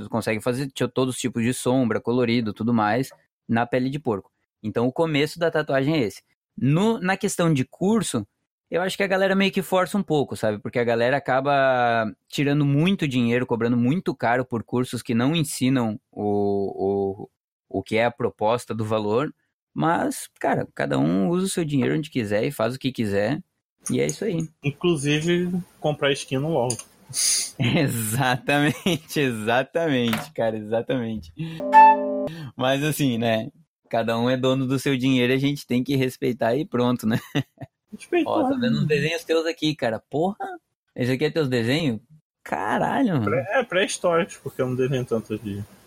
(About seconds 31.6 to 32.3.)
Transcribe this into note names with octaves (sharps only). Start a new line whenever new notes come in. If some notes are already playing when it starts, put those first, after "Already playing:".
Already playing: G#3 C4 G#4 D5
A5